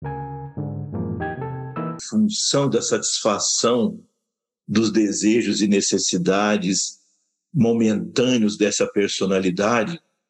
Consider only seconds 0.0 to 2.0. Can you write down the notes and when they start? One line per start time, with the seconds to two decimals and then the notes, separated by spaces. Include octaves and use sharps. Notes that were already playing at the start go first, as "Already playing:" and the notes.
0.02 D2 C#3 A#4 G#5
0.57 G#2 D3
0.92 F#2 A2 E3 F3 G#3 A#3
1.19 E2 D#4 G4 G5 G#6
1.37 C3 A4
1.76 E3 A#3 D#4 B4 E6